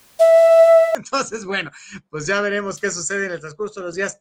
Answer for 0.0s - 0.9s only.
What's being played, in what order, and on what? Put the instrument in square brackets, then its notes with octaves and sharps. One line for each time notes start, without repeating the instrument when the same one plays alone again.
[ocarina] E5